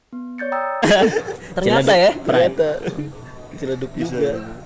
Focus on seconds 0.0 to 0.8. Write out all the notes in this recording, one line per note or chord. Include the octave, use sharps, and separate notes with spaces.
B3
C#5 D5 G6 A6 C#7
G5 A#5 D#6 E6 A6